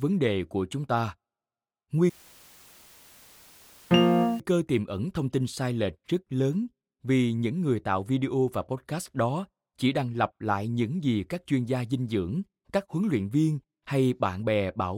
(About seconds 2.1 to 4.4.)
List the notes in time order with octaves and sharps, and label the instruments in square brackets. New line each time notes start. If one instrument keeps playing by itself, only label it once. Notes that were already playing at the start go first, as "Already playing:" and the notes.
[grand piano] F3 F7 [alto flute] A#3